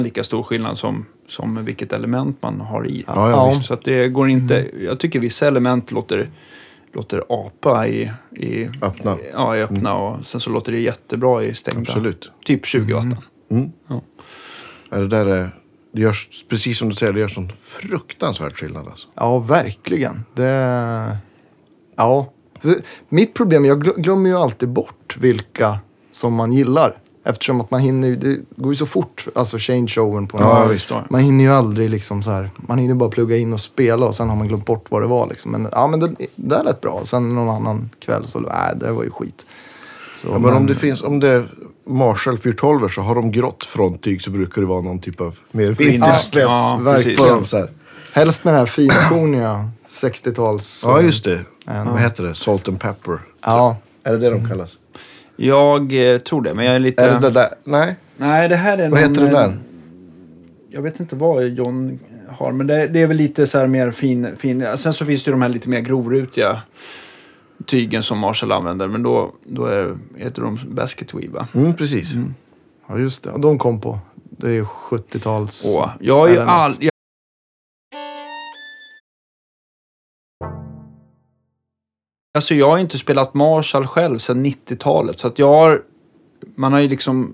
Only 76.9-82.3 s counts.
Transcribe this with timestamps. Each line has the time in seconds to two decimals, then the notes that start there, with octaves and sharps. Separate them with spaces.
77.92 D4 C#5
78.26 A#5
78.55 A6
80.41 F2 C3 D#3 A3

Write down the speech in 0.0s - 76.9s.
lika stor skillnad som, som vilket element man har i. Ja, ja. Så att det går inte... Jag tycker vissa element låter, låter apa i, i, Öppna. ja, i öppna och sen så låter det jättebra i stängda. Absolut. Typ 20 wattan. Mm. Ja. Ja, det där är, det görs, precis som du säger, det gör sån fruktansvärd skillnad alltså. ja, verkligen. Det... Ja. Så, mitt problem är jag gl- glömmer ju alltid bort vilka som man gillar. Eftersom att man hinner ju, det går ju så fort, alltså changeovern på en Ja, ja, visst. Man hinner ju aldrig liksom så här, man hinner bara plugga in och spela och sen har man glömt bort vad det var liksom. Men ja, men det, det är rätt bra. Sen någon annan kväll så, nej, det var ju skit. Så, Ja, men om det finns, om det är Marshall 412 så har de grått fronttyg så brukar det vara någon typ av mer vintage. Ja, verkligen. På dem så här. Helst med den här finkorniga 60-tals... Ja, just det. Vad heter det? Salt and pepper. Ja, Är det det de kallas? Jag eh, tror det, men jag är lite... Är det det där? Nej. Nej, det här är Vad någon, heter det eh, där? Jag vet inte vad John har, men det, det är väl lite så här mer fin, fin... Sen så finns det ju de här lite mer grovrutiga tygen som Marshall använder, men då, då är, heter de basket weave, va? Mm, precis. ja, just det. Och de kom på. Det är ju 70-tals... Åh, jag, har all,